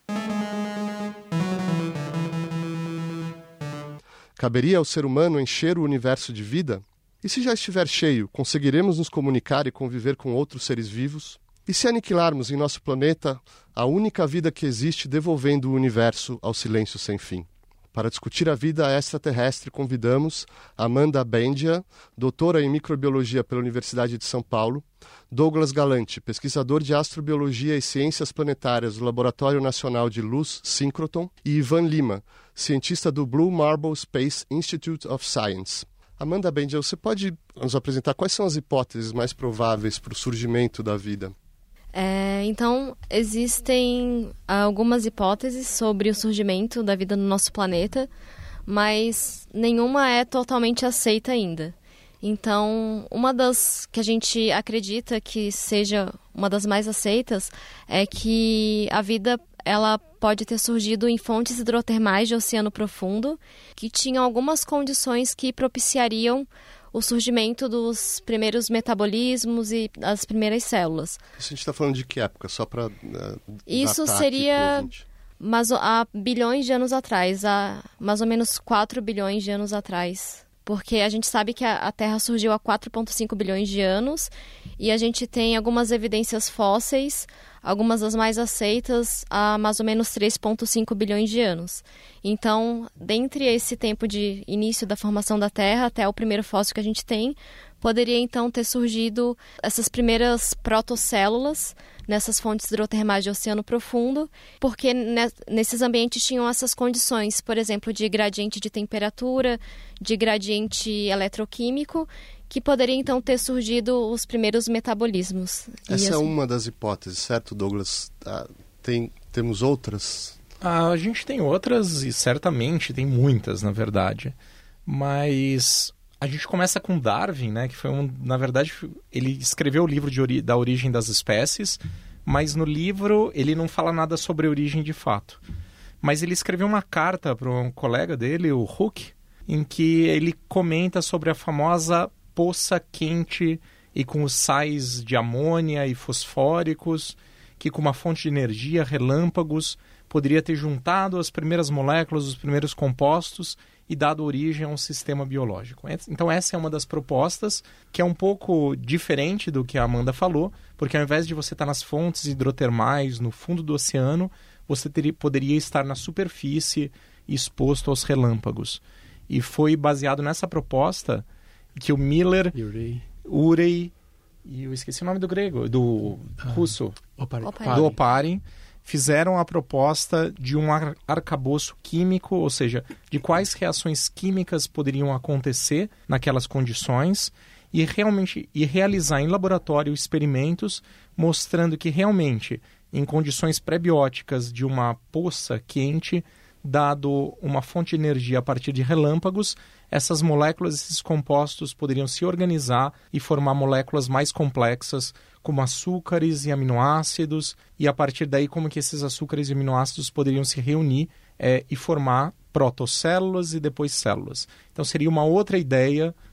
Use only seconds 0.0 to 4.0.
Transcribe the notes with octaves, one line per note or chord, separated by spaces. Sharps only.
G#3
A3
G#3
E3
F#3
F#3
E3
D3
E3
E3
E3
D3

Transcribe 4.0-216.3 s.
Caberia ao ser humano encher o universo de vida? E se já estiver cheio, conseguiremos nos comunicar e conviver com outros seres vivos? E se aniquilarmos em nosso planeta a única vida que existe, devolvendo o universo ao silêncio sem fim? Para discutir a vida extraterrestre, convidamos Amanda Bendia, doutora em microbiologia pela Universidade de São Paulo, Douglas Galante, pesquisador de astrobiologia e ciências planetárias do Laboratório Nacional de Luz, Synchrotron, e Ivan Lima, cientista do Blue Marble Space Institute of Science. Amanda Bendia, você pode nos apresentar quais são as hipóteses mais prováveis para o surgimento da vida? É, então, existem algumas hipóteses sobre o surgimento da vida no nosso planeta, mas nenhuma é totalmente aceita ainda. Então, uma das que a gente acredita que seja uma das mais aceitas é que a vida ela pode ter surgido em fontes hidrotermais de oceano profundo que tinham algumas condições que propiciariam o surgimento dos primeiros metabolismos e as primeiras células. Isso a gente está falando de que época? Só para. Uh, eh, Isso seria mas há bilhões de anos atrás, há mais ou menos 4 bilhões de anos atrás. Porque a gente sabe que a, a Terra surgiu há 4,5 bilhões de anos e a gente tem algumas evidências fósseis algumas das mais aceitas há mais ou menos 3,5 bilhões de anos. Então, dentre esse tempo de início da formação da Terra até o primeiro fóssil que a gente tem, poderia então ter surgido essas primeiras protocélulas nessas fontes hidrotermais de oceano profundo, porque nesses ambientes tinham essas condições, por exemplo, de gradiente de temperatura, de gradiente eletroquímico, que poderia então ter surgido os primeiros metabolismos. Essa é assim... é uma das hipóteses, certo, Douglas? Ah, tem, temos outras? Ah, a gente tem outras e certamente tem muitas, na verdade. Mas a gente começa com Darwin, né, que foi um, na verdade, ele escreveu o livro ori da origem das espécies, mas no livro ele não fala nada sobre a origem de fato. Mas ele escreveu uma carta para um colega dele, o Hooke, em que ele comenta sobre a famosa poça quente e com os sais de amônia e fosfóricos, que com uma fonte de energia, relâmpagos, poderia ter juntado as primeiras moléculas, os primeiros compostos e dado origem a um sistema biológico. Então essa é uma das propostas que é um pouco diferente do que a Amanda falou, porque ao invés de você estar nas fontes hidrotermais, no fundo do oceano, você teria, poderia estar na superfície exposto aos relâmpagos. E foi baseado nessa proposta que o Miller, Urey, Urey e eu esqueci o nome do grego, do ah, russo, Oparin. do Oparin, fizeram a proposta de um ar arcabouço químico, ou seja, de quais reações químicas poderiam acontecer naquelas condições e realmente e realizar em laboratório experimentos mostrando que realmente em condições pré-bióticas de uma poça quente dado uma fonte de energia a partir de relâmpagos, essas moléculas, esses compostos poderiam se organizar e formar moléculas mais complexas, como açúcares e aminoácidos, e a partir daí como que esses açúcares e aminoácidos poderiam se reunir é, e formar protocélulas e depois células. Então seria uma outra ideia